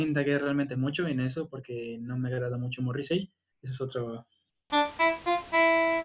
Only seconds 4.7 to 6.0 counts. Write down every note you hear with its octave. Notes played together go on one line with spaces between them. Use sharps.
D4
E4
F4
E4